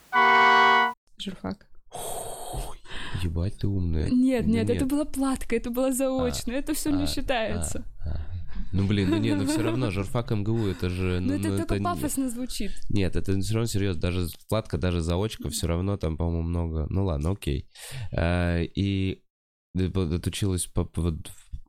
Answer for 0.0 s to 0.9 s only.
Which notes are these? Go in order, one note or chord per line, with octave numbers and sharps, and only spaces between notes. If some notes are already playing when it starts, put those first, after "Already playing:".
A#3 G4 F#5 B5 C#6